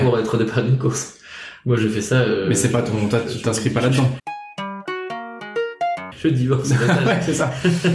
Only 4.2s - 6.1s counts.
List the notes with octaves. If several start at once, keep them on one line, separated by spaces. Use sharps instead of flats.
G#5
G3
F#4
A#3
G#3
A#4
F5
F#2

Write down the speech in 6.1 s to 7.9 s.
Je divorce. passage. ouais, c'est ça.